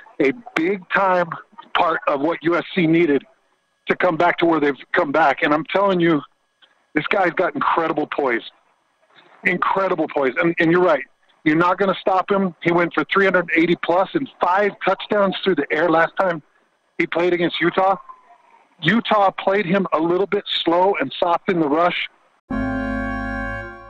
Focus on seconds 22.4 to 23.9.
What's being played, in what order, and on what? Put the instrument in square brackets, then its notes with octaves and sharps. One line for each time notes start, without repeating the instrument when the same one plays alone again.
[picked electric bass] G#1 A3 C4 [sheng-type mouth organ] F4 C#5 G5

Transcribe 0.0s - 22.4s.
a big time part of what USC needed to come back to where they've come back. And I'm telling you, this guy's got incredible poise. Incredible poise. And, and you're right. You're not going to stop him. He went for 380 plus and five touchdowns through the air last time he played against Utah. Utah played him a little bit slow and soft in the rush.